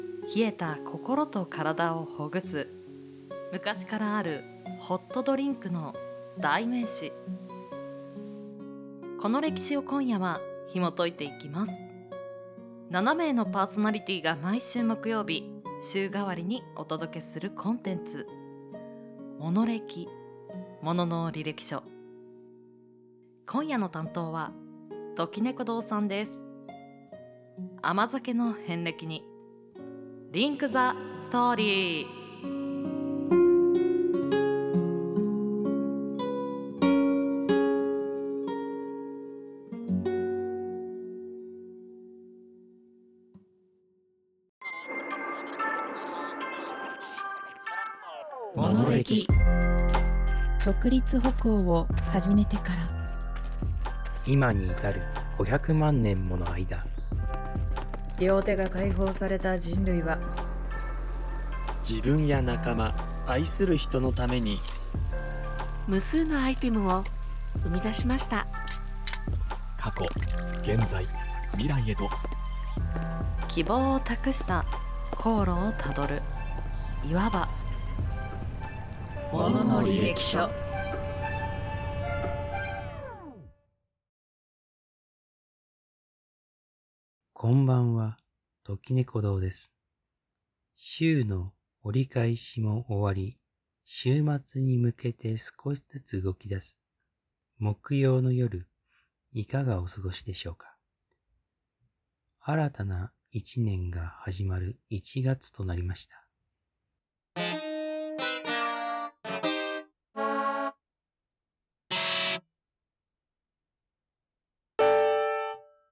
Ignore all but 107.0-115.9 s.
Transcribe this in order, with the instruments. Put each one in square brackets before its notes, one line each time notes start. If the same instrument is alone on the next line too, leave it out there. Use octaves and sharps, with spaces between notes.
[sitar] F3 G#3
D#4
C4 B4
A#3 D4 A#4
F#2 C#3 A3
D#4 G4 C5
[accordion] A3 C#4
[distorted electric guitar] F#3 E4
[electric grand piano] A4 D5 G5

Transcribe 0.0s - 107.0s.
冷えた心と体をほぐす昔からあるホットドリンクの代名詞。この歴史を今夜は紐解いていきます。7名のパーソナリティが毎週木曜日 週替わりにお届けするコンテンツ。モノ歴ものの履歴書。今夜の担当は時猫堂さんです。甘酒の遍歴にリンクザストーリー。直立歩行を始めてから。今に至る 500万年もの間。両手が解放された人類は。自分や仲間愛する人のために。無数のアイテムを生み出しました。過去現在未来へと。希望を託した航路をたどる。いわばものの履歴書こんばんは、時猫堂です。週の折り返しも終わり、週末に向けて少しずつ動き出す。木曜の夜、いかがお過ごしでしょうか 新たな一年が始まる1月となりました。